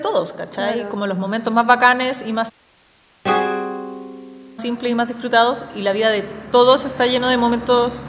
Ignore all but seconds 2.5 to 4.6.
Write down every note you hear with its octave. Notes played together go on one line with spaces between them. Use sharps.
G3 C4 F#4 G#4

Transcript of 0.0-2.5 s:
todos, ¿cachai? Claro. Como los momentos más bacanes y más